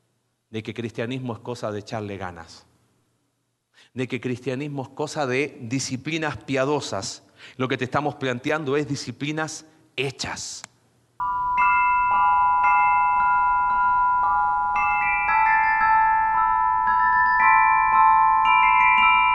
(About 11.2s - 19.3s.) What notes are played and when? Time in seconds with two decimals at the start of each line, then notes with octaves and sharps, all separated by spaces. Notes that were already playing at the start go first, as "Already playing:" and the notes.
Already playing: B5 D6 F6
11.58 B5 D6 F6 C7 E7
12.11 G#5 B5 D6 F6
12.64 G#5 B5 D6 F6 C7 E7
13.16 B5 F6
13.70 B5 F6
14.23 G#5 D6 F6
14.75 G#5 D6 F6 C7 E7
15.01 B6 D7
15.28 A5 E6 G#6 B6
15.46 A6 C7
15.63 A6
15.81 A5 E6 G#6
16.34 B5 E6
16.87 B5 E6 G#6
16.99 A6
17.13 A6
17.26 A6
17.40 A5 C6 E6 B6 D7
17.92 A5 C6 E6
18.45 B5 E6 D7 F7
18.62 C7 E7
18.80 B6 D7
18.98 B5 E6 D7 F7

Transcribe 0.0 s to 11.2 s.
de que cristianismo es cosa de echarle ganas, de que cristianismo es cosa de disciplinas piadosas. Lo que te estamos planteando es disciplinas hechas,